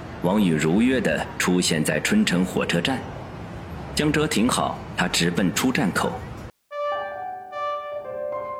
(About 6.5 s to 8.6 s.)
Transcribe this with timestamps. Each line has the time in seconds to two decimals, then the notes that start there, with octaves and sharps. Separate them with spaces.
6.72 D5
6.92 G5
7.12 F#5
7.52 D5
7.92 D5
8.05 C5
8.32 C6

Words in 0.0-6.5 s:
王宇如约地出现在春城火车站，将车停好，他直奔出站口，